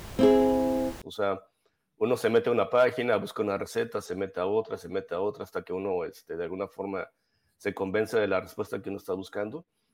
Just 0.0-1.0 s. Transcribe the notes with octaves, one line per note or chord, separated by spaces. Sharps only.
C4 E4 G#4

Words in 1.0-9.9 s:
O sea, uno se mete a una página, busca una receta, se mete a otra, se mete a otra, hasta que uno este, de alguna forma se convence de la respuesta que uno está buscando.